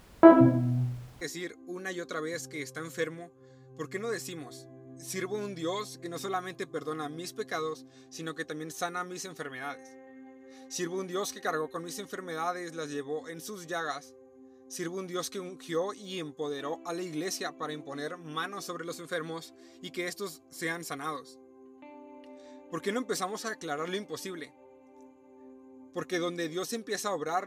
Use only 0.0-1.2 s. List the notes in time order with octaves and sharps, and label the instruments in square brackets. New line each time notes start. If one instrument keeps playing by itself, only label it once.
[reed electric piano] E4
C4
B2